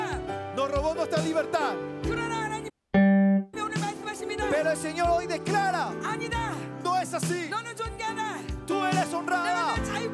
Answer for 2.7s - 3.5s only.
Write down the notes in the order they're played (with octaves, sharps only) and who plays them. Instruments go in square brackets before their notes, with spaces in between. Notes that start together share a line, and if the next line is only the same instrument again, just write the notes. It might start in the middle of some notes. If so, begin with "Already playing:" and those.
[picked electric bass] G3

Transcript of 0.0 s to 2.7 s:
Robó nuestra libertad.